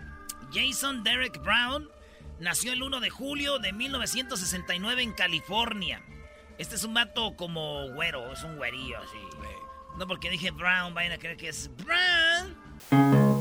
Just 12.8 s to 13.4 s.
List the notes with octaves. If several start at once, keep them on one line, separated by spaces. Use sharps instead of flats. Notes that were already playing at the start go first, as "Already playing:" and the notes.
C#3
C#2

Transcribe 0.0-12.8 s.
Jason Derek Brown. Nació el 1 de julio de 1969 en California. Este es un vato como güero, es un güerillo así. No porque dije Brown, vayan a creer que es Brown.